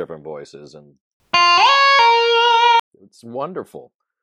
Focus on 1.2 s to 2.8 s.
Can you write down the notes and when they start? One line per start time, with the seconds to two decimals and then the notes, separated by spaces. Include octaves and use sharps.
1.34 F4
1.66 C#5
1.99 A#4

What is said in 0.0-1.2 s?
different voices and